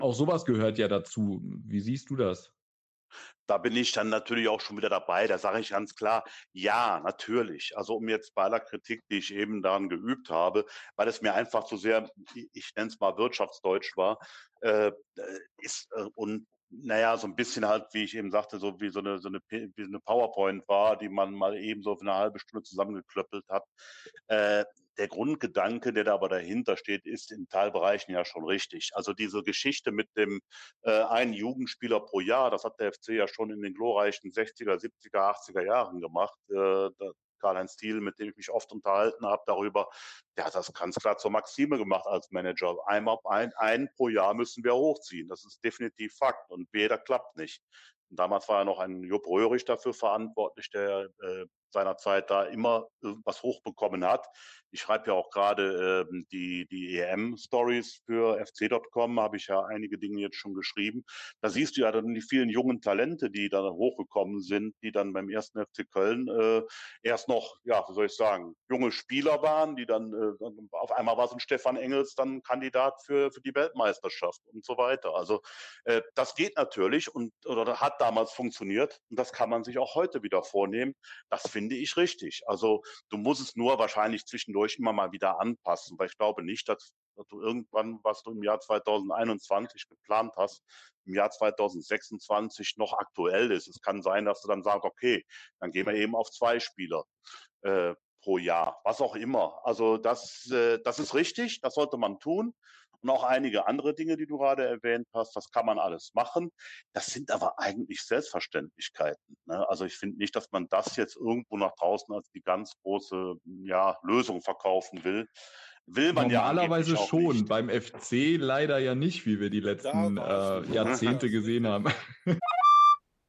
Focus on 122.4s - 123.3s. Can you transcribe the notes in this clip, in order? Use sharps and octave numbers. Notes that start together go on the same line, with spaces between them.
F5
D#6
F5
F#5
D6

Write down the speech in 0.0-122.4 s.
auch sowas gehört ja dazu. Wie siehst du das? Da bin ich dann natürlich auch schon wieder dabei. Da sage ich ganz klar, ja, natürlich. Also um jetzt bei aller Kritik, die ich eben daran geübt habe, weil es mir einfach so sehr, ich nenne es mal Wirtschaftsdeutsch war, äh, ist äh, und naja, so ein bisschen halt, wie ich eben sagte, so wie so eine, so eine, wie eine PowerPoint war, die man mal eben so für eine halbe Stunde zusammengeklöppelt hat. Äh, der Grundgedanke, der da aber dahinter steht, ist in Teilbereichen ja schon richtig. Also diese Geschichte mit dem äh, einen Jugendspieler pro Jahr, das hat der FC ja schon in den glorreichen 60er, 70er, 80er Jahren gemacht. Äh, Karl-Heinz Thiel, mit dem ich mich oft unterhalten habe darüber, der hat das ganz klar zur Maxime gemacht als Manager. Einmal ein, ein pro Jahr müssen wir hochziehen. Das ist definitiv Fakt und jeder klappt nicht. Damals war ja noch ein Jupp Röhrig dafür verantwortlich, der äh, seinerzeit da immer was hochbekommen hat. Ich schreibe ja auch gerade äh, die, die EM-Stories für fc.com, habe ich ja einige Dinge jetzt schon geschrieben. Da siehst du ja dann die vielen jungen Talente, die dann hochgekommen sind, die dann beim ersten FC Köln äh, erst noch, ja, wie soll ich sagen, junge Spieler waren, die dann, äh, auf einmal war so ein Stefan Engels dann Kandidat für, für die Weltmeisterschaft und so weiter. Also äh, das geht natürlich und oder hat damals funktioniert und das kann man sich auch heute wieder vornehmen. Das finde ich richtig. Also du musst es nur wahrscheinlich zwischendurch immer mal wieder anpassen, weil ich glaube nicht, dass, dass du irgendwann, was du im Jahr 2021 geplant hast, im Jahr 2026 noch aktuell ist. Es kann sein, dass du dann sagst, okay, dann gehen wir eben auf zwei Spieler. Äh, pro Jahr, was auch immer. Also das, äh, das ist richtig, das sollte man tun und auch einige andere Dinge, die du gerade erwähnt hast, das kann man alles machen. Das sind aber eigentlich Selbstverständlichkeiten. Ne? Also ich finde nicht, dass man das jetzt irgendwo nach draußen als die ganz große ja, Lösung verkaufen will. Will man Normalerweise ja schon, nicht. beim FC leider ja nicht, wie wir die letzten äh, Jahrzehnte gesehen haben.